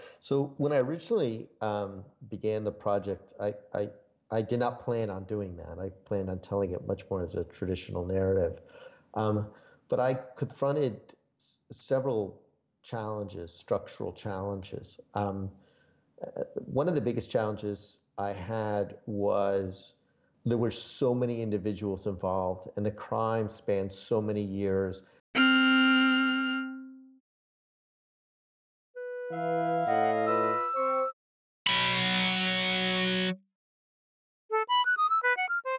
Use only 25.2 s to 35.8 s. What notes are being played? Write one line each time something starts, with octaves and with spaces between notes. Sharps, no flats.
C4 F6
B4
E3 E4 E5 F5
A2 D#5 F#5
F4 B4 E6
C4 C5 C#6
F#3 B5
A4
B5
F#6
D#6
E6
B4
F#5
F6
C5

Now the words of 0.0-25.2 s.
So when I originally um, began the project, I, I I did not plan on doing that. I planned on telling it much more as a traditional narrative. Um, but I confronted s- several challenges, structural challenges. Um, uh, one of the biggest challenges I had was there were so many individuals involved, and the crime spanned so many years.